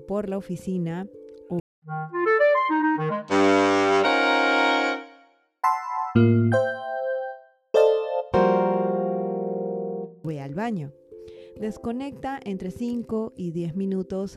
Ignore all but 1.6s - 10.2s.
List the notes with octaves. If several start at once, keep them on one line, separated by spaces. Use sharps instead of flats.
D#3
F4
A4
D5
C6
D#4
D#4
D#3
G#3
G2 G3
C#4 D#4 F4 A#4 C5 F#5
F#5 A5 B5 C6 E6
A2 A#3 F4
C5 E5 G5 G6
A4 C5 D5 D#5 F5 A5
F3 G3 A#3 F#4 A#4 C5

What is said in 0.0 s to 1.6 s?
por la oficina o